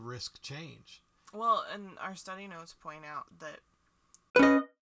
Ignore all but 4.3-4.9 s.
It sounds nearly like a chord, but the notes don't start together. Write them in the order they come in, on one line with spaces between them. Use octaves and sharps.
B4 C#4 D#5